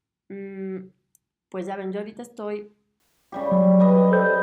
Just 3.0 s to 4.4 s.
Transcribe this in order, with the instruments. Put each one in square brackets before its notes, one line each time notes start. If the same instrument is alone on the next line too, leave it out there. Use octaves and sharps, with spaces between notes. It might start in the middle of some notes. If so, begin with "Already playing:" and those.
[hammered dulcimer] C#3 G3 G4
[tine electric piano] F#3
[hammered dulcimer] G3 B4 D#5
[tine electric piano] A4 C5 G6